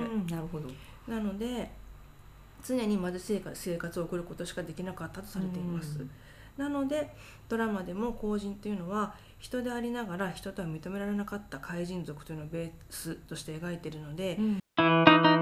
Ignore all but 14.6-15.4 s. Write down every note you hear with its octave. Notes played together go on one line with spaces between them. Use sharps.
E3 E4
E3 D#4
D#4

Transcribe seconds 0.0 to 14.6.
うんなるほど。なので常に貧しい生活を送ることしかできなかったとされています、うん。なのでドラマでも皇人っていうのは人でありながら人とは認められなかった怪人族というのをベースとして描いているので、